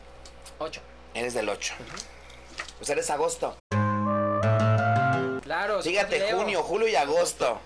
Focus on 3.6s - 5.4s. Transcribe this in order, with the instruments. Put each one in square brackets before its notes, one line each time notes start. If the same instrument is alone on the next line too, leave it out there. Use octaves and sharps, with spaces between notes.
[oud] G#2 [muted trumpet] C5
[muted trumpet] D5
[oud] A2 [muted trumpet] E5
[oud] A2
[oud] A2 [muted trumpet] F5
[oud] C3
E3